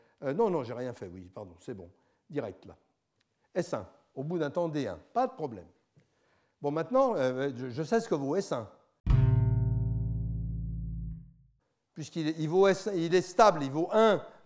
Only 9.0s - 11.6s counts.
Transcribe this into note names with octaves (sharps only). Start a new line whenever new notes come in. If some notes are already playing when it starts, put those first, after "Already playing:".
A1 C3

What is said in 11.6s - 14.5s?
puisqu'il il vaut il est stable, il vaut 1